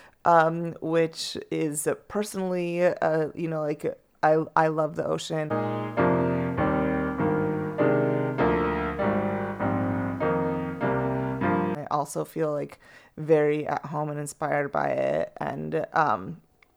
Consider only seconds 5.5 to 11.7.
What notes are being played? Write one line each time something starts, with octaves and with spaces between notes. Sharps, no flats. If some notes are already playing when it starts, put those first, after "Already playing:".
Already playing: A#2 G#3 D#4 G#4
F2 C3 F3 A#3 D4
D#2 D#3 G3 C4
G#1 G2 D#3 A#3
C3 D#3 G#3 D4
D2 D3 F3 A#3
G#1 G#2 G3
A#1 G#2 G3 C4
F2 D#3 A#3 D#4
C2 C3 G3 A#3
G2 F3 A#3